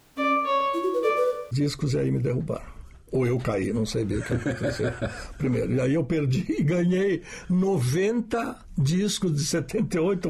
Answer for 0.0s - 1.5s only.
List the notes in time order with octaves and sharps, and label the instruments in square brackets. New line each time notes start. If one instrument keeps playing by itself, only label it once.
[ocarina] C#4 [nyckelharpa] D5
[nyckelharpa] C#5
[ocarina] E4
F#4
B4
[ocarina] A4 [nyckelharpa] D5
[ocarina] B4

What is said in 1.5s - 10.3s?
discos e aí me derrubaram. Ou eu caí, não sei bem o que aconteceu primeiro. E aí eu perdi e ganhei 90 discos de 78